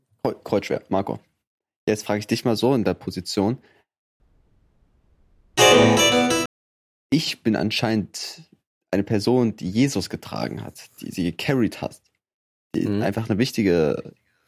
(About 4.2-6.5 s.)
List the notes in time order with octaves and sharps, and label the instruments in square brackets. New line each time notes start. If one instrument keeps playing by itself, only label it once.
[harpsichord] D#4 F#4 G#4 C5 D5
E2 A2
E4 D5
B3
E4